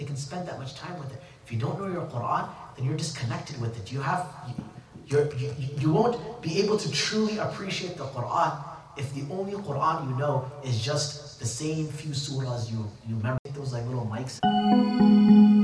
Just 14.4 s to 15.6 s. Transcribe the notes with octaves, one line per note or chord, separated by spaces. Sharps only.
G#3 F#5
B3
G#3
G#3